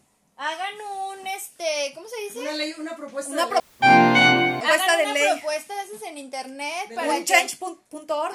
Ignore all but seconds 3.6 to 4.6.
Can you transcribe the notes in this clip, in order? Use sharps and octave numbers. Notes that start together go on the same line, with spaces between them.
C3 F3 A#3 D4 F4 G5
F#5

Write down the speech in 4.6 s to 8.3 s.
propuesta Hagan de una ley. propuesta de esas en internet De para que- change.org.